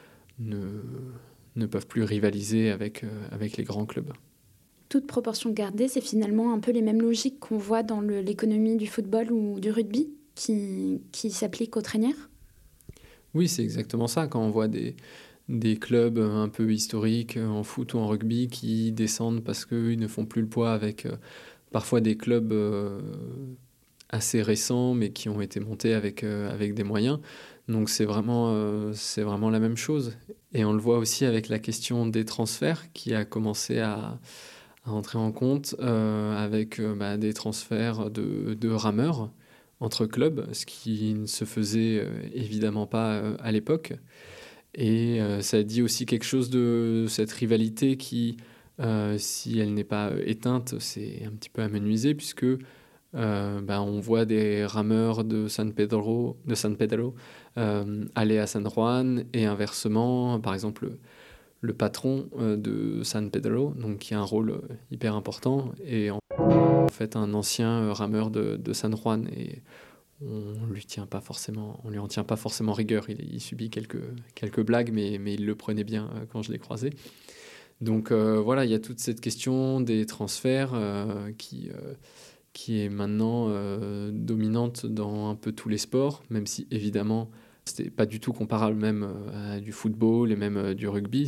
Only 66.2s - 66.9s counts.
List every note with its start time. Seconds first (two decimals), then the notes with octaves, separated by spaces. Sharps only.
66.31 C#5
66.38 C#3 E3 G#3 B4